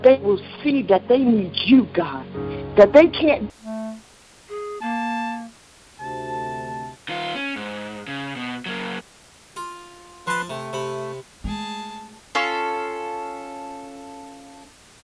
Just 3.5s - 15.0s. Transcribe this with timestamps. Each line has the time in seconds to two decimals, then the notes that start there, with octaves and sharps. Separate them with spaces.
3.61 A3
4.49 G#4
4.82 A#3 A5
5.99 D2 C3 A5
7.09 D#3 F4
7.35 C#4
7.56 G#2
8.08 C#3
8.36 B2
8.66 F#3 A#3
9.56 F4
10.27 F3 B4 A5 C6
10.50 C3 A3
10.73 C3 B5
11.44 G#3 A3 G#4 A5
12.35 C#4 F4 A4